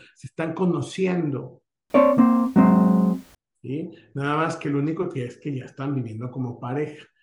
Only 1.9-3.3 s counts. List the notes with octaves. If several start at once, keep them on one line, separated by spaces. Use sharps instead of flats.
C4 C#5 D5
A#3 C4
F#3 G#3 C4